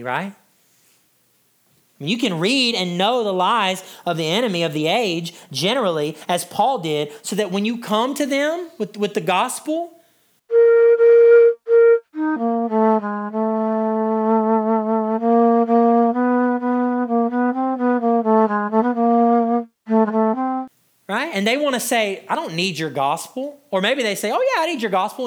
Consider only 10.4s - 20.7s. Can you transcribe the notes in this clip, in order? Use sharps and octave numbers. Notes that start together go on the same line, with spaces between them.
A#4
A#4
A#4
D#4
A#3
A3
G#3
A3
A#3
A#3
B3
B3
A#3
B3
C4
B3
A#3
A3
G#3
A3
B3
A#3
A3
G#3
A3
C4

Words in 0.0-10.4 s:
right? You can read and know the lies of the enemy of the age generally, as Paul did, so that when you come to them with, with the gospel,